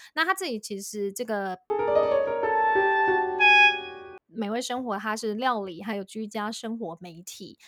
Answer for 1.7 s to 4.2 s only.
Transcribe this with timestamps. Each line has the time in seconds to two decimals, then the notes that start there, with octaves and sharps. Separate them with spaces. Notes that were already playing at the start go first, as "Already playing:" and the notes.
Already playing: G#4 A4
1.79 A#4
1.88 D5
1.95 D#5
2.03 D5
2.11 C#5
2.27 A#4
2.43 A4 A5
2.75 G4
3.08 F#4
3.40 G#5